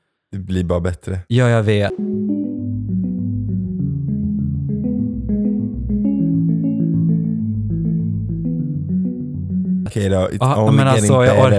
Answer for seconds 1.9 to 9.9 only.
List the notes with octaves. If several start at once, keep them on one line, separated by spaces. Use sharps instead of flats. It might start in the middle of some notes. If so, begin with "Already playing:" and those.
Already playing: F#4
G#3
A2
D4
B3
G#2
A1
F#3
B3
G#2
A1
F#3
E2
C#3
E2
G#3
E2
C#3
E2
G#3
B3
A2
B1
G#3
B3
A2
B1
G#3
C#4
E3
A2
A3
C#4
E3
A2
A3
A3
G#2
G#1
E3
A3
G#2
G#1
E3
B3
D3
F#2
F#3
B3
D3
F#2
F#3
F#3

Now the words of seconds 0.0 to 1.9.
Det blir bara bättre. Ja, jag vet.